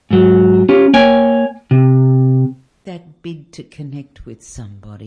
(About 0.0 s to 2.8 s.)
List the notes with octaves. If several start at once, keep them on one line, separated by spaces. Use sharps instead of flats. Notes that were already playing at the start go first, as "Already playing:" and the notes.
G#2 F#3
C#4 F4 G4
A#3 C#5 G5 G#5
C3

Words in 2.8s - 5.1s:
that bid to connect with somebody,